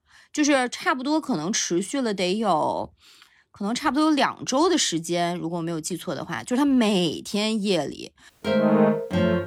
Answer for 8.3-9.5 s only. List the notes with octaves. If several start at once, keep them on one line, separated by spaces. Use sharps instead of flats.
D#3 G#3 A3 A#4 C5 E5
F#2 F3 A3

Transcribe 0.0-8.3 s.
就是差不多可能持续了得有，可能差不多有两周的时间，如果我没有记错的话，就是他每天夜里